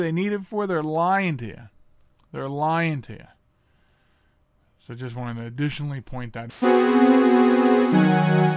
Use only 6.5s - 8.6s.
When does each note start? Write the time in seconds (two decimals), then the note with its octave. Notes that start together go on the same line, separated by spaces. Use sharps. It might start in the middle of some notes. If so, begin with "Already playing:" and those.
6.62 B3 C4 F#4 G#4
7.92 D#3 F#3 F#5 G#5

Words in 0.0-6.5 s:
they need it for, they're lying to you. They're lying to you. So just wanted to additionally point that